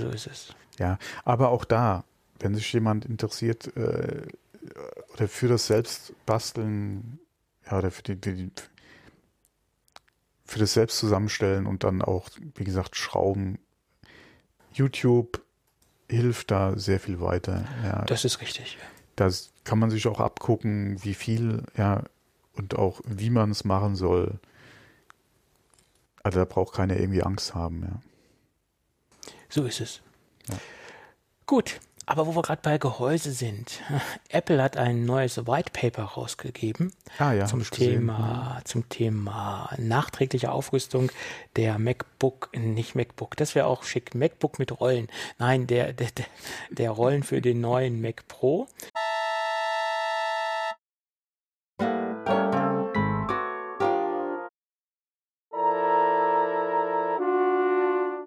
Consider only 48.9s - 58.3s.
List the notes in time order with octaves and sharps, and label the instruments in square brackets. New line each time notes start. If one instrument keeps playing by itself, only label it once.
[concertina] E5 A5 A#5
[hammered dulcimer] A2 B4 [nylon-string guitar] G3 A#3 F#5
[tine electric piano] G3 G5 [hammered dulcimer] A3 A#3 C#4 [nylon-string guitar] A#4 C#5
[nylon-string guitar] C#3 [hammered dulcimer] C4 A4
[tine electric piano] G#1 B5 B6 [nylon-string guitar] G#3
[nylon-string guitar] B3 F#4 [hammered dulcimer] C#5 [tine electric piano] D6
[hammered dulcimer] F3 A#4 [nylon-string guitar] D4 F4 G4
[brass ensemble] F3 E4 A4 A#4 D5 A#5
D4 F4 F#4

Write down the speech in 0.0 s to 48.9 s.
So ist es. Ja, aber auch da, wenn sich jemand interessiert, äh, oder für das Selbstbasteln, ja, oder für die, die, für das Selbstzusammenstellen und dann auch, wie gesagt, Schrauben. YouTube hilft da sehr viel weiter. Ja. Das ist richtig. Da kann man sich auch abgucken, wie viel, ja, und auch wie man es machen soll. Also da braucht keiner irgendwie Angst haben, ja. So ist es. Ja. Gut, aber wo wir gerade bei Gehäuse sind, Apple hat ein neues White Paper rausgegeben ah, ja, zum Thema zum Thema nachträgliche Aufrüstung der MacBook, nicht MacBook, das wäre auch schick, MacBook mit Rollen. Nein, der, der der Rollen für den neuen Mac Pro,